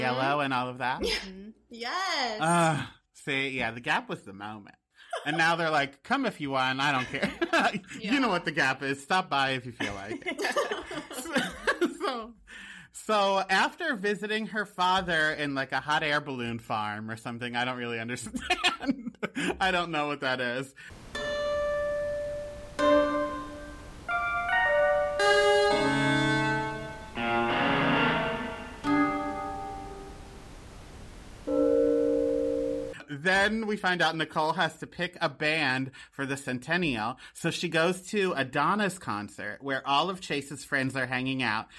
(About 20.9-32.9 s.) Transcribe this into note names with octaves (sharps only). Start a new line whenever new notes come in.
D5
D4 C5
F5 D6
F#5 A#5
D5
G#4
C#3 A3 D#4
A#2
E2 C#3 B3 C#4 D#4
A3 A#4
D4 G4 G#4
D4 A#4 C5